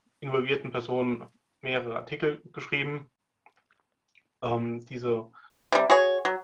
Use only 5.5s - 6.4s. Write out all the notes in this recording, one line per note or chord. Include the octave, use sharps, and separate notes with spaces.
C3 G3
F#4 G#4 C#5
F#3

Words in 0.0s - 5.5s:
involvierten Personen mehrere Artikel geschrieben. Ähm, diese